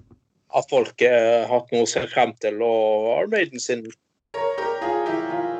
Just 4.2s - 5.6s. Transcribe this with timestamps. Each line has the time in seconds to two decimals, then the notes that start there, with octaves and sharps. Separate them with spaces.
4.34 A#4 C#5
4.58 G4 A#4
4.81 F4 G#4
5.06 E4 G4
5.30 F4